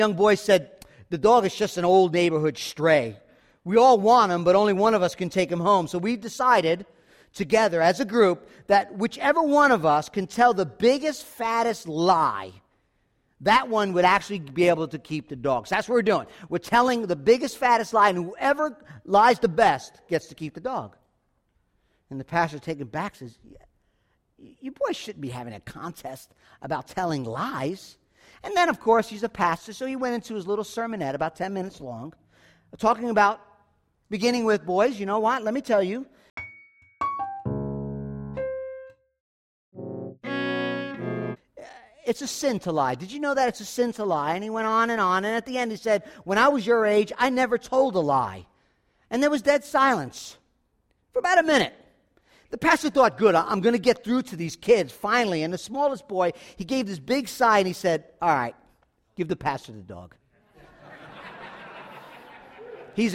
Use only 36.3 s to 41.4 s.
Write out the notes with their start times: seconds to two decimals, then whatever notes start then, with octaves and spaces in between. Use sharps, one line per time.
36.37 C#7
37.01 C#6
37.19 G5
37.45 C#2
38.37 C5
39.75 A2 C3 F#3
40.25 B2 F#3 B3 C#4
40.98 B2 F3 G#3 A3